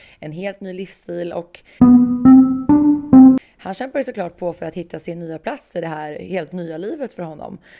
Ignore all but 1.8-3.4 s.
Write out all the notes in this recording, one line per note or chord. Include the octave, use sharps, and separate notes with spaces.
B3
C4
D4
C4